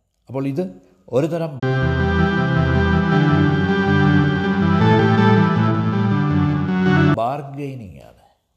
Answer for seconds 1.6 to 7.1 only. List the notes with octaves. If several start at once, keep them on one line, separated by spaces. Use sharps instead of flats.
C3 G4
E2
G3
E3
C3
E2
G3
E3
D3 G4
F#2
F#2
G3
D3
F#2
F#2
G3
E3
A2 A4
A2 G4
G3 A4
E3
A2
A2
G3
D3
F#2
F#2
F#3
D3 F#4
E4